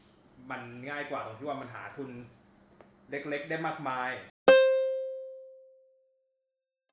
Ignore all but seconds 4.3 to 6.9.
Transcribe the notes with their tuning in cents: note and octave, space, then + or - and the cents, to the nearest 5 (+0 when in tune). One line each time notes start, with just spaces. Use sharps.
C5 +10